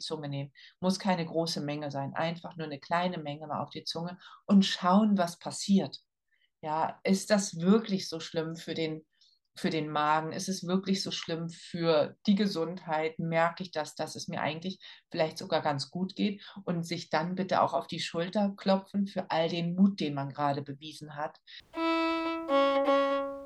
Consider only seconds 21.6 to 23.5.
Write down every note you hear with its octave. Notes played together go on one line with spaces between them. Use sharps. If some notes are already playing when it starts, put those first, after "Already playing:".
E4
C#4
C#4